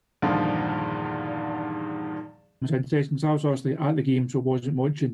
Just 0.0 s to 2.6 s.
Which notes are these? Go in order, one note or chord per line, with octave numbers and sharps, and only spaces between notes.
E2 G2 A#2 D3 D#3 F3